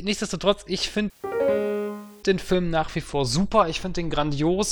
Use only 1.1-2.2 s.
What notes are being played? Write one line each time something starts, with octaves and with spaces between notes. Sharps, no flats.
G4
A#4
C#4
G#3